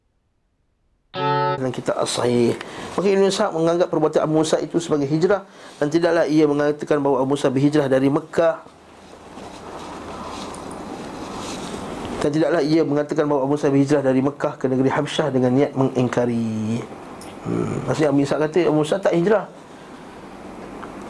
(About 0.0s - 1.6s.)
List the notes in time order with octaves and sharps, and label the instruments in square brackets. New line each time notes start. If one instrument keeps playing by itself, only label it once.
[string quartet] C#3 A4 [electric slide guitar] F#3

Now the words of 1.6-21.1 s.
dalam kitab As-Sahih. Maka Ibn Sa'ad menganggap perbuatan Abu Musa itu sebagai hijrah dan tidaklah ia mengatakan bahawa Abu Musa berhijrah dari Mekah dan tidaklah ia mengatakan bahawa Abu Musa berhijrah dari Mekah ke negeri Habsyah dengan niat mengingkari. Hmm. Maksudnya Abu Musa kata Abu Musa tak hijrah.